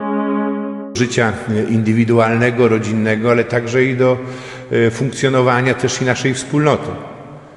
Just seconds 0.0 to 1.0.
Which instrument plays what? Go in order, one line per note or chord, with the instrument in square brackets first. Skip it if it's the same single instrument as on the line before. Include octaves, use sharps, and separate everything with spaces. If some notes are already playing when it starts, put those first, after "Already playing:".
Already playing: [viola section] G#3 C#4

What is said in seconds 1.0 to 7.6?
życia indywidualnego, rodzinnego, ale także i do funkcjonowania też i naszej wspólnoty.